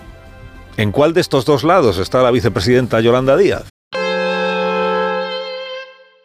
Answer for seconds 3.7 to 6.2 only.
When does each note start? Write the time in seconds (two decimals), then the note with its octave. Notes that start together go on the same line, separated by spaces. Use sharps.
3.95 F#3 A4 C5 G#5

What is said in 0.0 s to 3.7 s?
¿En cuál de estos dos lados está la vicepresidenta Yolanda Díaz?